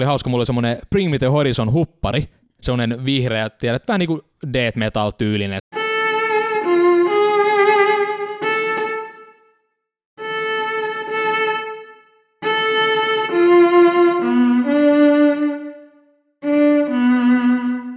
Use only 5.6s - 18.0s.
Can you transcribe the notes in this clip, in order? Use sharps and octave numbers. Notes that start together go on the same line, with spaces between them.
A4
F4
G#4
A4
A4
A4
A4
F4
B3
D4
D4
B3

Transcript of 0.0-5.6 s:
oli hauska, mulla oli semmonen Bring Me The Horizon huppari, semmonen vihreä, tiedät, vähän niinku death metal tyylinen,